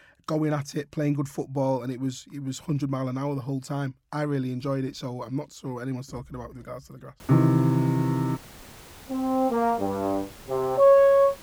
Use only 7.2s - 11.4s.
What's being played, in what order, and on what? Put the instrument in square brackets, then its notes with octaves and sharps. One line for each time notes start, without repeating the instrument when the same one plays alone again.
[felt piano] C3 D#3 E3
[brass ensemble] C4
A#3
G2
C3
C#5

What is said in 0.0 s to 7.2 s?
going at it, playing good football, and it was it was hundred mile an hour the whole time. I really enjoyed it. So I'm not sure what anyone's talking about with regards to the grass.